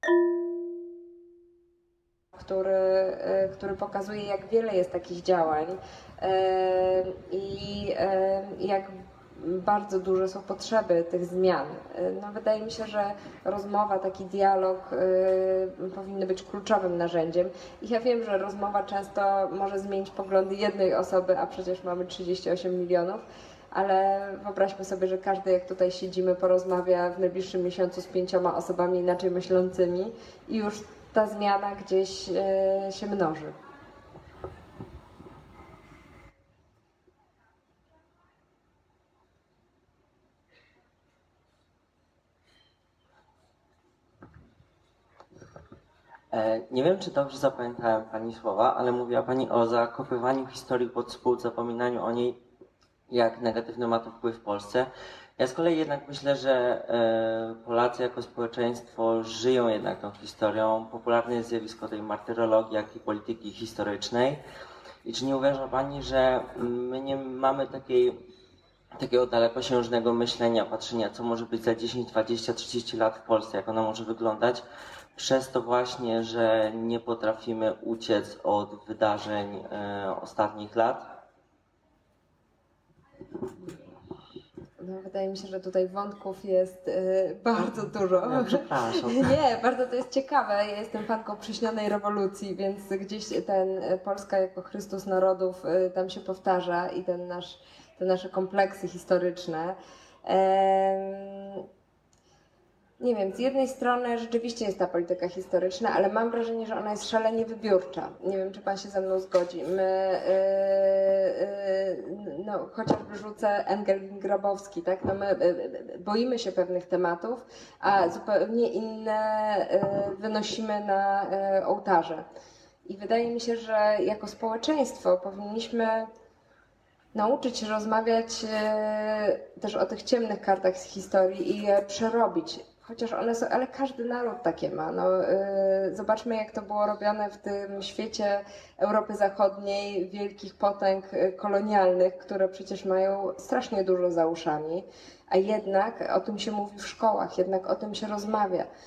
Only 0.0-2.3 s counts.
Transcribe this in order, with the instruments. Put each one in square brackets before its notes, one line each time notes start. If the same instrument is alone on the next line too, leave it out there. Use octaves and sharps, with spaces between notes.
[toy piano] F4 D#5 E5